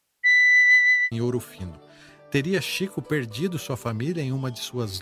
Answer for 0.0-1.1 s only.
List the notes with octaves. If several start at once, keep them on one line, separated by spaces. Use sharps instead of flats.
B6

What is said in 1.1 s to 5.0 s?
em Ouro Fino. Teria Chico perdido sua família em uma de suas